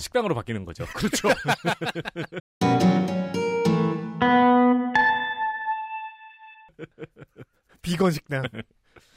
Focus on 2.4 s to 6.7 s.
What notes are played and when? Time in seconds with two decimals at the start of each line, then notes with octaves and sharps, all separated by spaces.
2.61 B2 G3 C#4 F#4 A#4 B4
2.80 E3 F#3 G3 B3 C4 F4
3.08 C#4
3.34 A#4
3.65 E3 A3
4.22 B3
4.95 A5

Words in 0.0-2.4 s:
식당으로 바뀌는 거죠. 그렇죠.